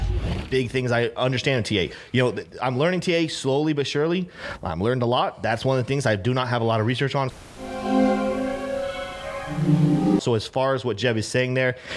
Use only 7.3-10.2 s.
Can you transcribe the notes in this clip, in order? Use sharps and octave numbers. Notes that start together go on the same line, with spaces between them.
G#3 C4 F#4 C5 F5 G5
C#5
F#5 C6 C#6 E6
C#5 D#5 G5 G#5 C6
D3 D#3 F3 D4
F#3 G#3 C4 D#4 G4 G#4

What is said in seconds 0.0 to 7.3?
big things I understand TA. You know, I'm learning TA slowly but surely. I'm learned a lot. That's one of the things I do not have a lot of research on.